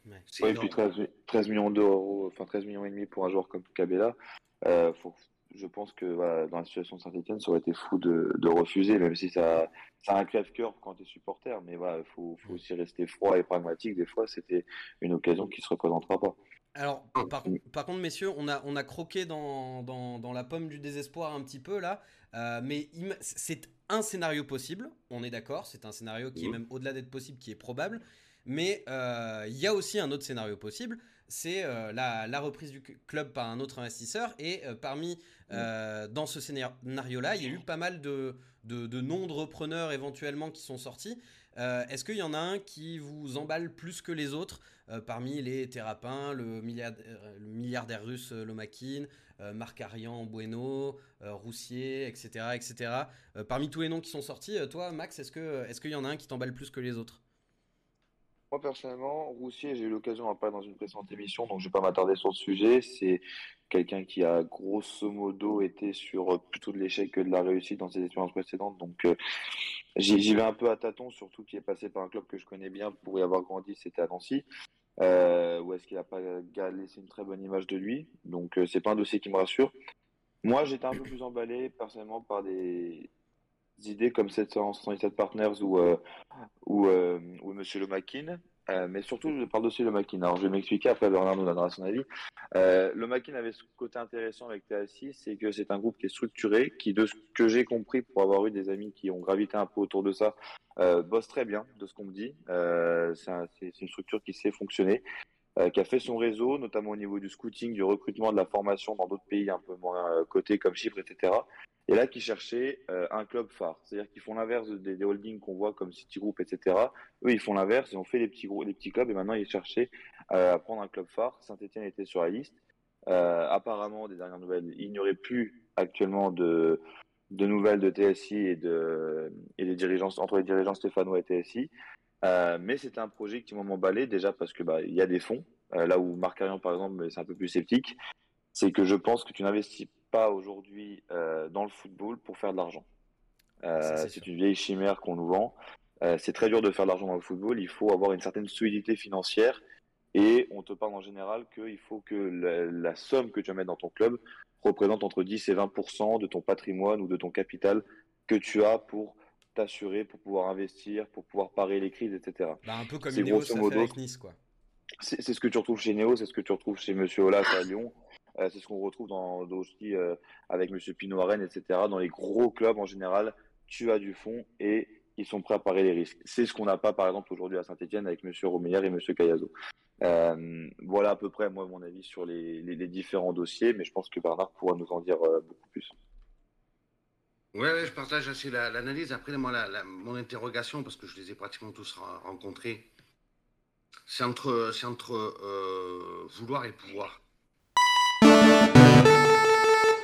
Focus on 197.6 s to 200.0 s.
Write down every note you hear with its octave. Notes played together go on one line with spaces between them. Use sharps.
B5
A3 D4
B2 D3 B3
A4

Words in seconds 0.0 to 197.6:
Ouais. Oui, puis 13, millions d'euros, enfin 13 millions et demi pour un joueur comme Cabella. Euh, je pense que voilà, dans la situation de Saint-Etienne, ça aurait été fou de, de refuser, même si ça, ça a un crève-cœur quand tu es supporter. Mais voilà, il faut, faut aussi rester froid et pragmatique. Des fois, c'était une occasion qui se représentera pas. Alors, par, par, contre, messieurs, on a, on a croqué dans, dans, dans, la pomme du désespoir un petit peu là, euh, mais c'est un scénario possible, on est d'accord, c'est un scénario qui est même au-delà d'être possible, qui est probable. Mais euh, il y a aussi un autre scénario possible, c'est euh, la, reprise du club par un autre investisseur. Et euh, parmi, dans ce scénario-là, il y a eu pas mal de, noms de repreneurs éventuellement qui sont sortis. Est-ce qu'il y en a un qui vous emballe plus que les autres parmi les Thérapins, le milliardaire, russe Lomakin, Marc Arian Bueno, Roussier, etc. etc. parmi tous les noms qui sont sortis, toi, Max, est-ce qu'il est y en a un qui t'emballe plus que les autres? Moi, personnellement, Roussier, j'ai eu l'occasion d'en parler dans une précédente émission, donc je vais pas m'attarder sur le sujet. C'est quelqu'un qui a grosso modo été sur plutôt de l'échec que de la réussite dans ses expériences précédentes. Donc, euh, j'y vais un peu à tâtons, surtout qu'il est passé par un club que je connais bien pour y avoir grandi, c'était à Nancy. Euh, où est-ce qu'il a pas laissé une très bonne image de lui. Donc, euh, c'est pas un dossier qui me rassure. Moi, j'étais un peu plus emballé personnellement par des, idées comme 777 Partners ou, euh, ou, euh, ou Monsieur Le. Euh, mais surtout par dossier Le Maquin. Alors je vais m'expliquer, après Bernard nous donnera son avis. Euh, le avait ce côté intéressant avec TASI, c'est que c'est un groupe qui est structuré, qui de ce que j'ai compris pour avoir eu des amis qui ont gravité un peu autour de ça, euh, bosse très bien de ce qu'on me dit. Euh, c'est une structure qui sait fonctionner. qui a fait son réseau, notamment au niveau du scouting, du recrutement, de la formation dans d'autres pays un peu moins cotés comme Chypre, etc. Et là, qui cherchaient euh, un club phare. C'est-à-dire qu'ils font l'inverse des, holdings qu'on voit comme Citigroup, etc. Eux, ils font l'inverse. Ils ont fait les petits, les petits clubs et maintenant, ils cherchaient euh, à prendre un club phare. Saint-Etienne était sur la liste. Euh, apparemment, des dernières nouvelles, il n'y aurait plus actuellement de, de nouvelles de TSI et de et des dirigeants entre les dirigeants stéphanois et TSI. Euh, mais c'était un projet qui m'a emballé déjà parce que bah il y a des fonds. Euh, là où Marc Arian par exemple, c'est un peu plus sceptique, c'est que je pense que tu n'investis pas aujourd'hui euh, dans le football pour faire de l'argent. Euh, c'est une vieille chimère qu'on nous vend. Euh, c'est très dur de faire de l'argent dans le football. Il faut avoir une certaine solidité financière et on te parle en général qu'il faut que la, somme que tu vas mettre dans ton club représente entre 10 et 20% de ton patrimoine ou de ton capital que tu as pour t'assurer, pour pouvoir investir, pour pouvoir parer les crises, etc. Bah, un peu comme Néo, ça fait avec Nice, quoi. C'est ce que tu retrouves chez Néo, c'est ce que tu retrouves chez Monsieur Olas à Lyon. Euh, c'est ce qu'on retrouve dans aussi euh, avec Monsieur Pinot Arène, etc. Dans les gros clubs en général, tu as du fond et ils sont prêts à parer les risques. C'est ce qu'on n'a pas, par exemple, aujourd'hui à Saint-Etienne avec Monsieur Romeyer et Monsieur Cayazo. Euh, voilà à peu près, moi, mon avis sur les, différents dossiers, mais je pense que Bernard pourra nous en dire beaucoup plus. Ouais, je partage assez l'analyse. Après, moi, la, mon interrogation, parce que je les ai pratiquement tous rencontrés, c'est entre, entre vouloir et pouvoir.